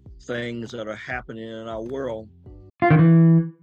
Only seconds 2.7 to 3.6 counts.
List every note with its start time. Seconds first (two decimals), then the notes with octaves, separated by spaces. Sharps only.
2.82 F4
2.90 D#3
2.99 E3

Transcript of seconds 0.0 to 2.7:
things that are happening in our world,